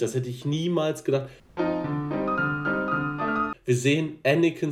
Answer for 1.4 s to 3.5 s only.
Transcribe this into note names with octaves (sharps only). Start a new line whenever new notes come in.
F3 C4 D#4
D3
G3 C4 D#4
D#6
D3 F6
G3 C4 D#4 F6
D#6
D3 F6
A3 D4 D#6
F6
D#6